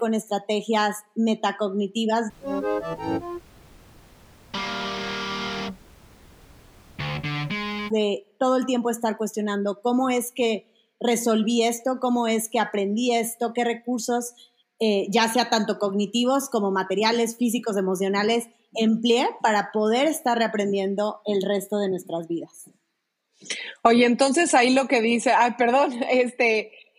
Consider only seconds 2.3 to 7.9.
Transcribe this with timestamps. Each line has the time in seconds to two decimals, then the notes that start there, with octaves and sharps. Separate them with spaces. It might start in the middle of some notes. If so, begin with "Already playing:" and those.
2.44 G3 C#4 C#5
2.62 D#4 G#4 C5
2.81 D#2 E3 D5 E5 A5
2.99 F#2 A2 E3 A4 G5 A#5
3.18 F4
4.55 G3 A#3
7.00 D2
7.24 D3
7.51 G#3